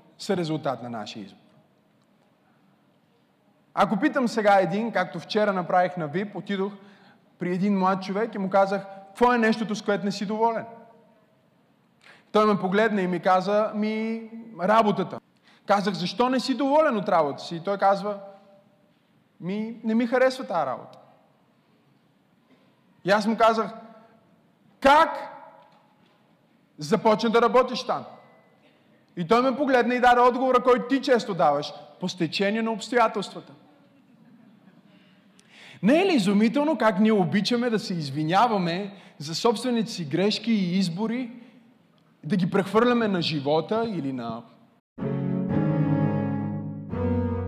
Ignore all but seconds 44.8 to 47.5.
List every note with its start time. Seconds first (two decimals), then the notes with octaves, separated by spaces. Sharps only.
44.98 C#3 F#3 A3
45.47 G#2 D3 D#3 C#4
46.88 F#2 A#3 B3